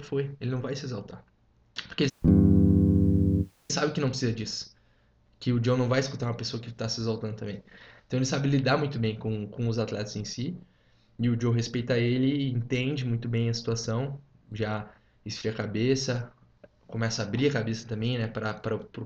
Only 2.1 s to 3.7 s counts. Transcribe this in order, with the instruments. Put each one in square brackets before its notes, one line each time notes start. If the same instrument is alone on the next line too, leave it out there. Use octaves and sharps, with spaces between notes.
[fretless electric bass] E2 G2